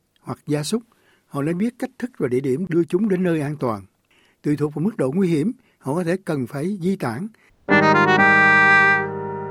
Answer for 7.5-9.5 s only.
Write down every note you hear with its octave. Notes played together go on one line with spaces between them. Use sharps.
G#2 D#3 G3 D4
D#4
F4
F#4
G#2 D#3 G3 G4